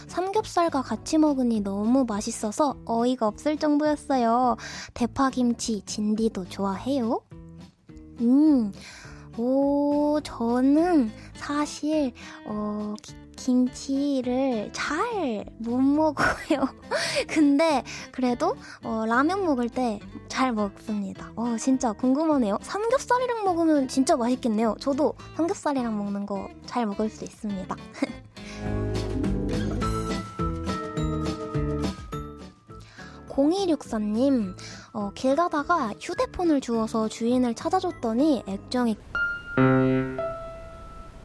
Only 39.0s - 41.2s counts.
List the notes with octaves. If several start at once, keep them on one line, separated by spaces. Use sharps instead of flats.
F6
C3
E5